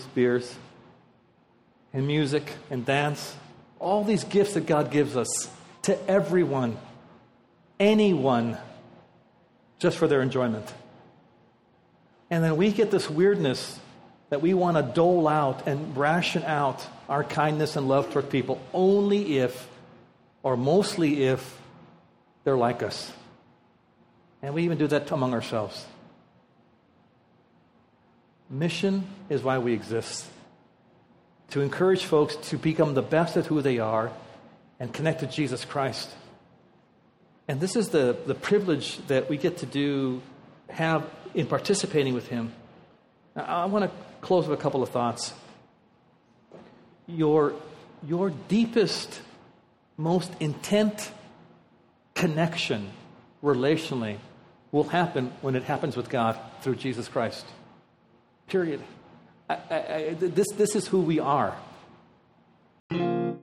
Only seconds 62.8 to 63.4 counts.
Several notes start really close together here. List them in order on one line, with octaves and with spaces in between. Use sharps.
E3 F3 C#3 F4 A#3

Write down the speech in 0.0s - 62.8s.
beers, and music and dance. All these gifts that God gives us to everyone, anyone, just for their enjoyment. And then we get this weirdness that we want to dole out and ration out our kindness and love toward people only if, or mostly if, they're like us. And we even do that among ourselves. Mission is why we exist to encourage folks to become the best at who they are and connect to Jesus Christ. And this is the, the privilege that we get to do, have in participating with Him. Now, I want to close with a couple of thoughts. Your, your deepest, most intent connection relationally will happen when it happens with God through Jesus Christ. Period. I, I, this, this is who we are.